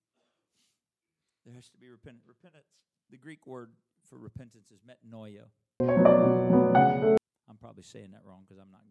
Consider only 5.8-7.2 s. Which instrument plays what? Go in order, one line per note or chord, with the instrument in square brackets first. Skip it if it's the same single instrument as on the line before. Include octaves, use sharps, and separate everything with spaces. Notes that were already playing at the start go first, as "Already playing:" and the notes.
Already playing: [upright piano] B2 C5
C#5
F#3 B3
D5
B2
F#3 B3
C#3 F#5
A3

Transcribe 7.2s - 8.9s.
I'm probably saying that wrong because I'm not